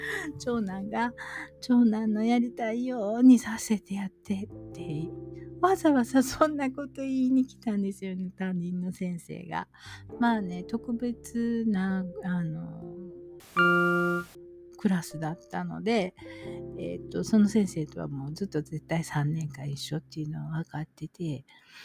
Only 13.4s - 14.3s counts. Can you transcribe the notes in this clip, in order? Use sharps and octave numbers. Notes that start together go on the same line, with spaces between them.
F3 D6 F6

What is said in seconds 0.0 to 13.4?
長男が、長男のやりたいようにさせてやってって、わざわざそんなこと言いに来たんですよね、担任の先生が。まあね、特別な、あの、